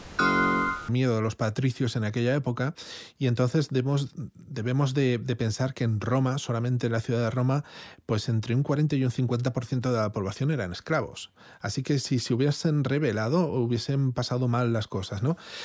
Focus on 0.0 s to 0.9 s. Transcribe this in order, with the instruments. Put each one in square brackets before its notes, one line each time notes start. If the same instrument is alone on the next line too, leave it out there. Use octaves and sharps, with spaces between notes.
[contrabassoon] F#1 [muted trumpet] C6 [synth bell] D#6 F6 F#6